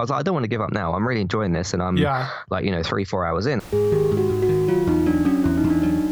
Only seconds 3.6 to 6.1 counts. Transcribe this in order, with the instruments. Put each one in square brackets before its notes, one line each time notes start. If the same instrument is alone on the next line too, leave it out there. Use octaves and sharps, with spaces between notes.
[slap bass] G#2 [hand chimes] G#4
[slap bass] D#3 [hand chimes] G4
[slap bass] G#2
[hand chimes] F#4
[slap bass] G#2
[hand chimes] F#4
[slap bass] D#3
[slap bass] F#3 [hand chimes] F4
[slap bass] E2 [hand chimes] D#4
[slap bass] F#3 [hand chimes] D4
[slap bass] F#3 [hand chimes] C#4
[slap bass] E2 [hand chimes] E4
[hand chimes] D#4
[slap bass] E2
[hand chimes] D4
[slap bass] F#3 [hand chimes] D#4